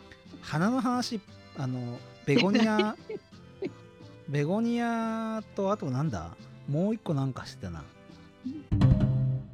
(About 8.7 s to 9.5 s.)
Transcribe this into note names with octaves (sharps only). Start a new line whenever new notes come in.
G2
C3
G#3
C3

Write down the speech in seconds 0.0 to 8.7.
花の話あのベゴニアベゴニアとあとなんだ？もう一個なんかしてたな